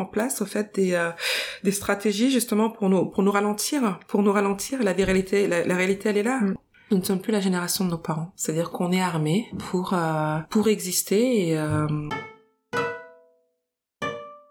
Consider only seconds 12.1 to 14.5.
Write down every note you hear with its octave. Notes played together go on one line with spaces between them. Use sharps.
A4
B4 E5
D5